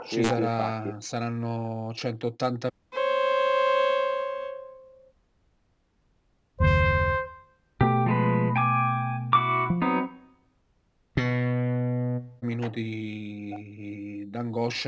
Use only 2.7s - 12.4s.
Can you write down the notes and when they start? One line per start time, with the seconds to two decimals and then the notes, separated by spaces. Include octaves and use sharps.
2.93 C5 C#5
6.60 F#1 D#2 C5
7.81 B2 A3 G4
8.06 F3 G#3 B4
8.56 G5 G#5 D6
9.33 E4 F#4 D6
9.70 F3
9.82 F#3 B3 C4 D#4
11.17 B2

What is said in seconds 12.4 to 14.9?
minuti d'angoscia